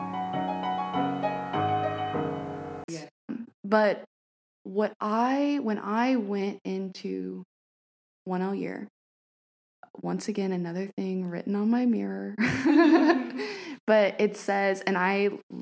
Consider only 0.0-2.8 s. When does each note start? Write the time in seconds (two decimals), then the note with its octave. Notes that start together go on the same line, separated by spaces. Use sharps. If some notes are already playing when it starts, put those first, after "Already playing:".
Already playing: G#2 F#3 C#4 G#5 C#6
0.13 F#5 B5
0.33 F#2 F#3 D#4 F#5
0.48 D#5 G#5
0.63 F#5 B5
0.78 G#5 C#6
0.93 F#1 F#2 C#3 B3 F#5 B5
1.23 D#5 G#5
1.53 G#1 G#2 G#3 F#5
1.68 F#5
1.83 D#5
1.98 F#5
2.13 F#1 F#2 D#3 G#3 B3